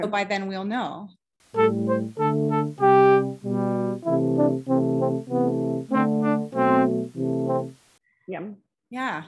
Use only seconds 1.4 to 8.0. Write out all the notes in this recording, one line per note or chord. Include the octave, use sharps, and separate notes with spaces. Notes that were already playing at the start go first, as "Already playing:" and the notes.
A2 G3 A4
C5
D3 A3 A4
A4
C3 G3 G4
B2 G3
C3 E3 A3 E4
D4
C3 E3 A3 C4
C4
C3 E3 A3 B3
D3 A3 C4
D4
B2 F#3 A3 C4
C3 E3 A3
C4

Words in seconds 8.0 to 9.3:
Yeah. yeah.